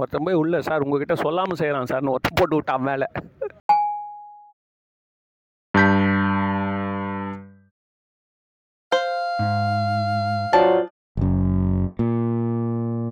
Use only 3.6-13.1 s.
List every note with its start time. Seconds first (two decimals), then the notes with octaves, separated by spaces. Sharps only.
3.69 G#5
5.74 G2 A5 G6 B6
8.92 C5 F5
9.39 G#2
10.53 F#3 F4 C5 D5 A5
11.17 F#1 F#2
11.99 A#2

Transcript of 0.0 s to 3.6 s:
ஒருத்தன் போய் உள்ள சார் உங்ககிட்ட சொல்லாமல் செய்கிறான் சார்னு ஒருத்தன் போட்டு விட்டான் வேலை